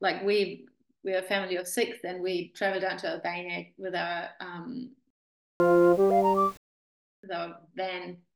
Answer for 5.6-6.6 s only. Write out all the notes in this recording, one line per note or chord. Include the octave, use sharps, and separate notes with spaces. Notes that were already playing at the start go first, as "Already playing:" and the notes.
Already playing: F3 F4
G3 G4
F5
A#5
D6